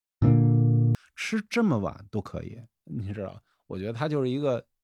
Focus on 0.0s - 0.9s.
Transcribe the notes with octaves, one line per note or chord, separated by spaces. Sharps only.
A#2 D3 A#3